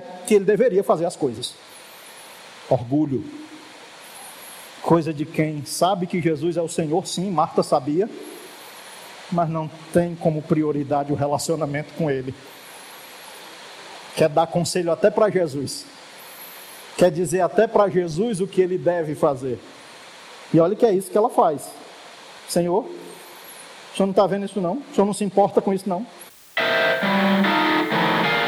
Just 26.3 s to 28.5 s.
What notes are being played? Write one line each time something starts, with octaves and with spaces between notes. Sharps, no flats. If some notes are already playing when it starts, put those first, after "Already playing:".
A#4 C5 D#5 E5
F#3 G3
D#4 F4 A4
D#3 F3 F#3 A3 D#4 E4
G#4 A#4 D5 F5 G#5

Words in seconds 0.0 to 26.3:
que ele deveria fazer as coisas. Orgulho. Coisa de quem sabe que Jesus é o Senhor, sim, Marta sabia, mas não tem como prioridade o relacionamento com Ele. Quer dar conselho até para Jesus. Quer dizer até para Jesus o que ele deve fazer. E olha que é isso que ela faz. Senhor, o senhor não está vendo isso não? O senhor não se importa com isso não?